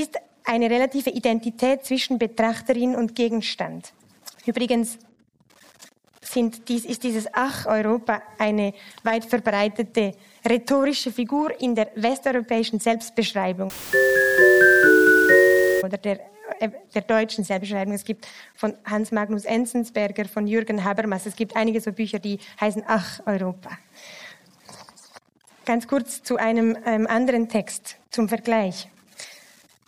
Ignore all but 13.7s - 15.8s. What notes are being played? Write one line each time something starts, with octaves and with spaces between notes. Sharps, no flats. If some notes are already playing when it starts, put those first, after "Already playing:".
G4 C5 A6
G#6
F#4 B4 D5 A6
G6
D#4 F#4 A4 F#6
F#6
F#4 A#4 C#5 A#6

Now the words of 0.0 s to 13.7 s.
ist eine relative Identität zwischen Betrachterin und Gegenstand. Übrigens sind dies, ist dieses Ach Europa eine weit verbreitete rhetorische Figur in der westeuropäischen Selbstbeschreibung